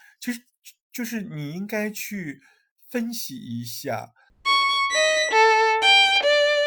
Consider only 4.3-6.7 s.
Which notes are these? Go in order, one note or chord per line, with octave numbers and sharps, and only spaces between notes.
C#6
D#5 B6
A4
G5
D5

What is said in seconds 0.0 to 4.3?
其实就是你应该去分析一下。